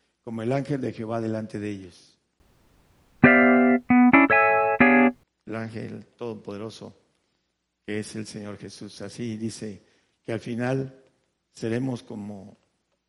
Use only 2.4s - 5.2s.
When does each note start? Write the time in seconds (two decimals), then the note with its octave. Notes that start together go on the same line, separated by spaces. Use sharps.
3.24 B3 G4 C5 D5 E5 F5
3.90 B3
4.13 C#4 D4 E4
4.30 A4 C#5 E5 G#5
4.80 B3 D4 G4 G#4 C#5 F5